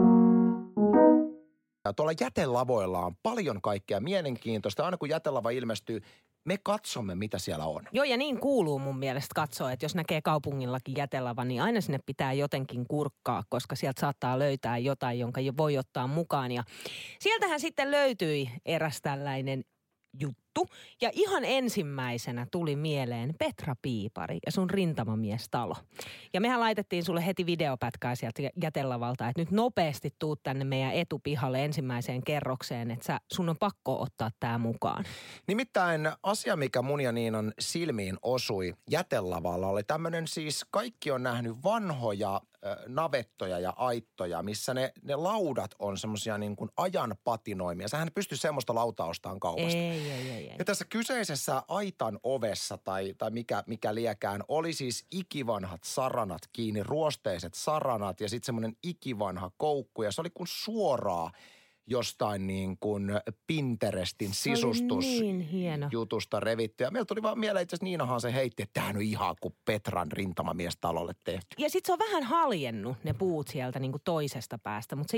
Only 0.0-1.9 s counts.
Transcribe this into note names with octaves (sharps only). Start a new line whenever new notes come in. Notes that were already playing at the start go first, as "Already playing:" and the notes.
Already playing: F#3 A#3
G#3
B3 D#4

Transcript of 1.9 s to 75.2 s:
Ja tuolla jätelavoilla on paljon kaikkea mielenkiintoista. Aina kun jätelava ilmestyy, me katsomme, mitä siellä on. Joo, ja niin kuuluu mun mielestä katsoa, että jos näkee kaupungillakin jätelavan, niin aina sinne pitää jotenkin kurkkaa, koska sieltä saattaa löytää jotain, jonka jo voi ottaa mukaan. Ja sieltähän sitten löytyi eräs tällainen juttu. Juttu. Ja ihan ensimmäisenä tuli mieleen Petra Piipari ja sun rintamamiestalo. Ja mehän laitettiin sulle heti videopätkää sieltä jätelavalta, että nyt nopeasti tuut tänne meidän etupihalle ensimmäiseen kerrokseen, että sä, sun on pakko ottaa tämä mukaan. Nimittäin asia, mikä mun ja Niinan silmiin osui jätelavalla, oli tämmöinen siis, kaikki on nähnyt vanhoja navettoja ja aittoja, missä ne, ne laudat on semmoisia niin kuin ajan patinoimia. Sähän pystyy semmoista lautaa ostamaan kaupasta. Ei, ei, ei, ei. Ja tässä kyseisessä aitan ovessa tai, tai mikä, mikä liekään oli siis ikivanhat saranat kiinni, ruosteiset saranat ja sitten semmoinen ikivanha koukku. Ja se oli kuin suoraa jostain niin kuin Pinterestin sisustus niin hieno. jutusta revitty. Ja meillä tuli vaan mieleen itse asiassa Niinahan se heitti, että tämähän on ihan kuin Petran rintamamiestalolle tehty. Ja sitten se on vähän haljennut ne puut sieltä niin kuin toisesta päästä, mutta se